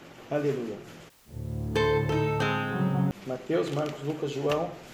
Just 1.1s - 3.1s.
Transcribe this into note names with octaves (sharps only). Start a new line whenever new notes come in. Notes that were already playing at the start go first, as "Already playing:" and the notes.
D2 A2
A4 C5
D#4 A4
G#3 C4
C#3 F#3